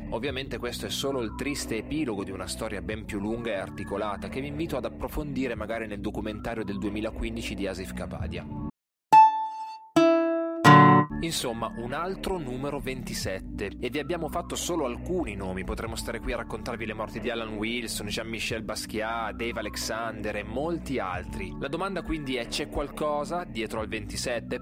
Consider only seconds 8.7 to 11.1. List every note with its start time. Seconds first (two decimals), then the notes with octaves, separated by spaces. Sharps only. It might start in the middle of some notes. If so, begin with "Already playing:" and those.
9.12 A5
9.96 E4
10.65 A#2 D3 F#3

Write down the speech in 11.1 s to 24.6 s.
Insomma, un altro numero 27. E vi abbiamo fatto solo alcuni nomi, potremmo stare qui a raccontarvi le morti di Alan Wilson, Jean-Michel Basquiat, Dave Alexander e molti altri. La domanda quindi è c'è qualcosa dietro al 27?